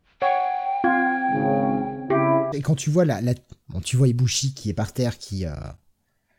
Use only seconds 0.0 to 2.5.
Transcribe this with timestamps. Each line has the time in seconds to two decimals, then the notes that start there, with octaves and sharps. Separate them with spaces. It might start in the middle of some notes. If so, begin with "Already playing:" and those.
0.22 C#5 F#5 G5
0.84 C4 F4 G#6
1.31 G#1 C#3
2.10 C#3 E4 G4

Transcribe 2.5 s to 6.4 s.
Et quand tu vois la, la tu vois Ibushi qui est par terre, qui euh,